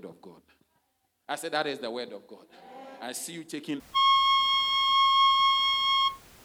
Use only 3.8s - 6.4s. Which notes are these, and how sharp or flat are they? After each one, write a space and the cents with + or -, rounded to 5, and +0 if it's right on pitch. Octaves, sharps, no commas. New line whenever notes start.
C#6 -35